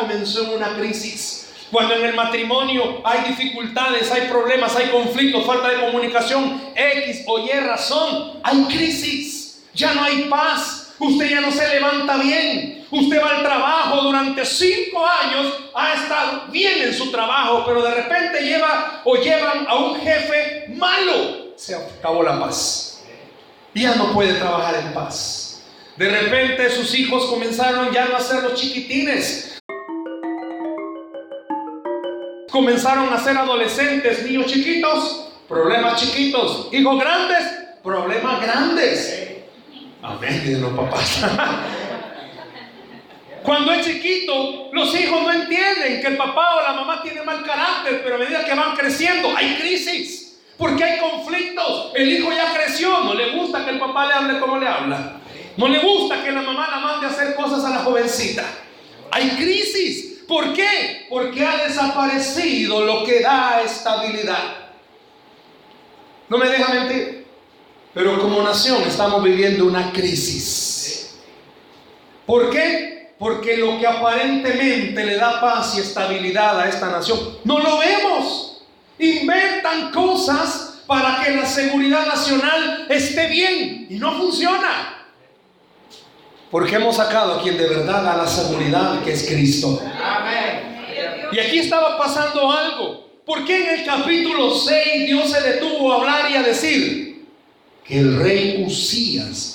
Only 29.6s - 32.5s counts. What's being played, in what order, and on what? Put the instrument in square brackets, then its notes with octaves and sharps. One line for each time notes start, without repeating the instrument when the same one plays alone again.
[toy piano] G4 E5
E4
C5
E4 F5
C5 F#5
F5
E4 D#5
G4
C#5
C#5
C#5
D#4
A#4
F4 D5
C#5
C#5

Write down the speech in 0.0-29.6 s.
comenzó una crisis. Cuando en el matrimonio hay dificultades, hay problemas, hay conflictos, falta de comunicación, X o Y razón, hay crisis. Ya no hay paz. Usted ya no se levanta bien. Usted va al trabajo durante cinco años, ha estado bien en su trabajo, pero de repente lleva o llevan a un jefe malo. Se acabó la paz. Ya no puede trabajar en paz. De repente sus hijos comenzaron ya no a ser los chiquitines,